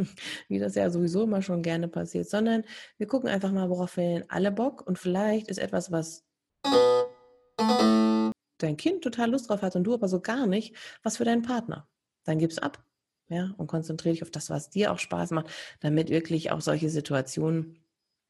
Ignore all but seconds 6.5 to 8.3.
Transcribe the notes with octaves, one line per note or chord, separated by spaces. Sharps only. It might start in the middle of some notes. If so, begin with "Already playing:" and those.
C#4
B2 B3
A3
B3
A2 A3